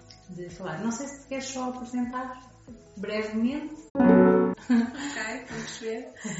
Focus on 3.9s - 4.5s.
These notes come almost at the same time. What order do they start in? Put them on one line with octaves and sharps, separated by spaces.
C#4 B3 F#3 A4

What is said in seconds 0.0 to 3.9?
de falar. Não sei se te queres só apresentar brevemente.